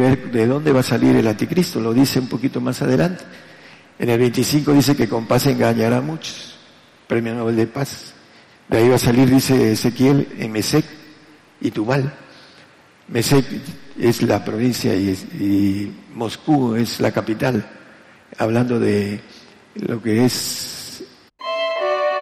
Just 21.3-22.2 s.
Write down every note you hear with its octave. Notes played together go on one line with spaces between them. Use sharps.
E5 C6
F#4 D5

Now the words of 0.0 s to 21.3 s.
ver de dónde va a salir el anticristo, lo dice un poquito más adelante. En el 25 dice que con paz engañará a muchos, premio Nobel de Paz. De ahí va a salir, dice Ezequiel, en Mesec y Tubal. Mesec es la provincia y, Moscú es la capital, hablando de lo que es